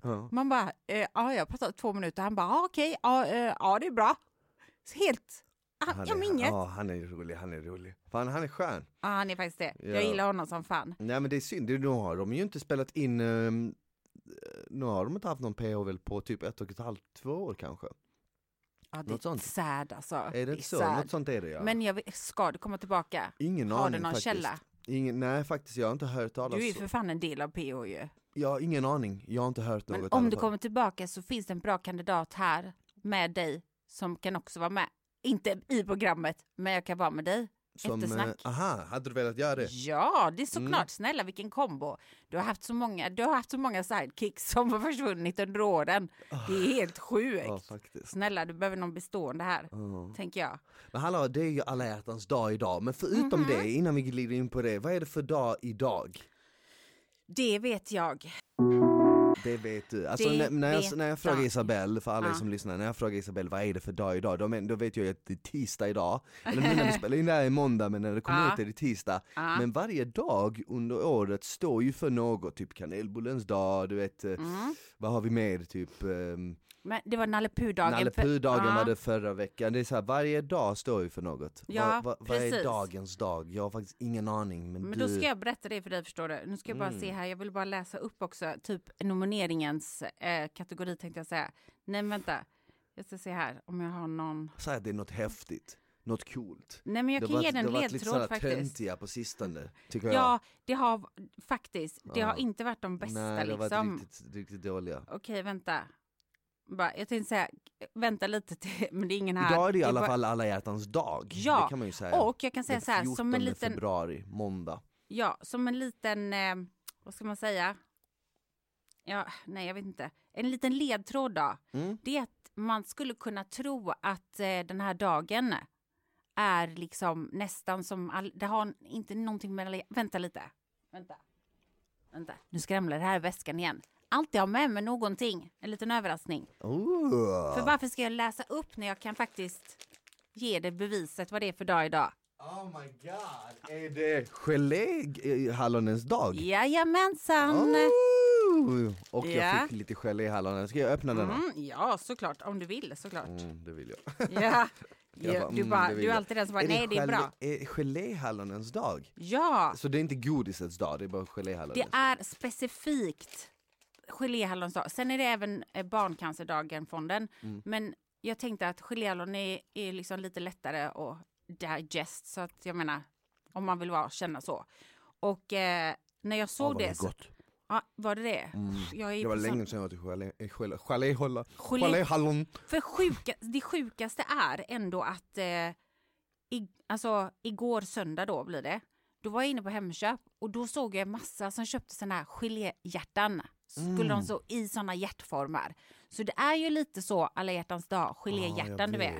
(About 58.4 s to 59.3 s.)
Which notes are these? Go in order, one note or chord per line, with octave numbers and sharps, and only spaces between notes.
B2 F#4
B2 E4
E4
D4 F#4